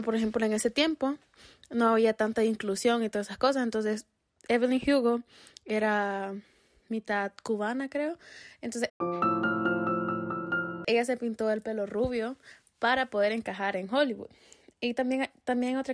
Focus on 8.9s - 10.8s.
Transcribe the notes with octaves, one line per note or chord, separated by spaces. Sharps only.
F3 D6
A2 E6
A2 F6
F3 F6
F3 E6
A2 E6
A2 E6
F3 F6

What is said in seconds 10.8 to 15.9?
ella se pintó el pelo rubio para poder encajar en Hollywood. Y también, también otra